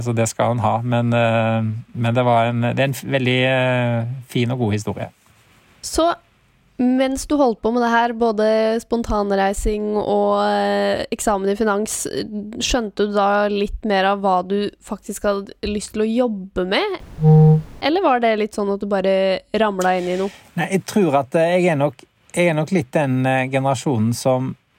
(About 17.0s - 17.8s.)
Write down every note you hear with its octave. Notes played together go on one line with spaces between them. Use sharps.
D#3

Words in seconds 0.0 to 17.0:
Så det skal hun ha. Men, eh, men det, en, det, er en veldig fin og god historie. Så mens du holdt på med det her, både spontanreising og eh, eksamen i finans, skjønte du da litt mer av hva du faktisk hadde lyst til å jobbe med,